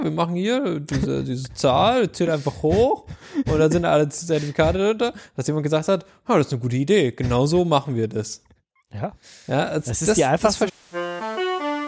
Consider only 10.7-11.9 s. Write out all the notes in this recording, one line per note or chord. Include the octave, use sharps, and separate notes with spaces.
F3
A3
F#4
D4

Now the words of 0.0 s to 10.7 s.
wir machen hier diese, diese Zahl, zählt einfach hoch und da sind alle Zertifikate drunter, dass jemand gesagt hat, oh, das ist eine gute Idee, genau so machen wir das. Ja. Ja, also Das ist die einfachste.